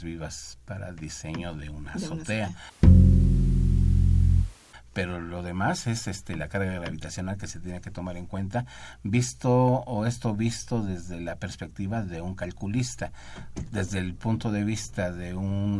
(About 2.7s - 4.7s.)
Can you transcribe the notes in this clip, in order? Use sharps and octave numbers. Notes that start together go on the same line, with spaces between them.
F1 F#3